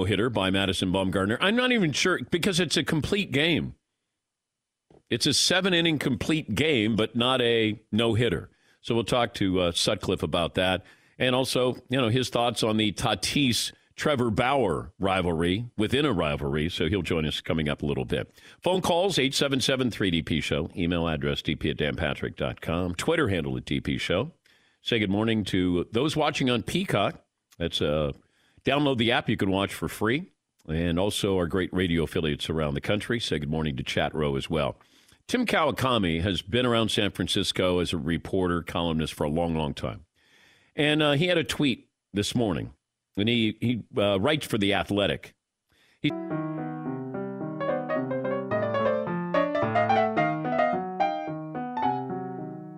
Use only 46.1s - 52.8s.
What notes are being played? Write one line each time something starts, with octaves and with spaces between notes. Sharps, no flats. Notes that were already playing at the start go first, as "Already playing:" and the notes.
Already playing: F#3 E4
D#3
B3
C3
G3
D#3
C#5
B3 C5 D5
C#5 D#5
C3
C5
G3 C5
C#5
A2 D#5
D5
C#5
A3
C5 D5
F3
D4 C#5 D#5
D5 E5
A2
D#5 F5
A3 G5
E5 F#5
D#3 D#5 F5
B3
E5
D#5 F5
F#3
D#4 F5 G5
D#3
B3
A5
C3 F#5 G#5
F#3
D#3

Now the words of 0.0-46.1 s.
hitter by Madison Bumgarner. I'm not even sure because it's a complete game. It's a seven inning complete game, but not a no hitter. So we'll talk to uh, Sutcliffe about that. And also, you know, his thoughts on the Tatis Trevor Bauer rivalry within a rivalry. So he'll join us coming up a little bit. Phone calls 877 3DP Show. Email address dp at danpatrick.com. Twitter handle at DP Show. Say good morning to those watching on Peacock. That's uh, download the app. You can watch for free. And also our great radio affiliates around the country. Say good morning to Chat Row as well. Tim Kawakami has been around San Francisco as a reporter, columnist for a long, long time. And uh, he had a tweet this morning, and he, he uh, writes for The Athletic. He